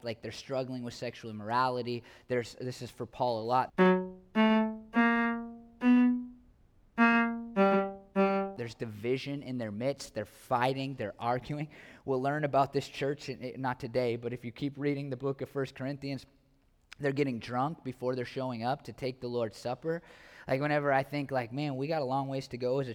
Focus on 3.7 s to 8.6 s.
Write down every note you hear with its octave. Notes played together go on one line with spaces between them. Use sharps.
F#3
A3
A#3
B3
A#3
G3
G3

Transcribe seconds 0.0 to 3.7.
Like they're struggling with sexual immorality. There's this is for Paul a lot.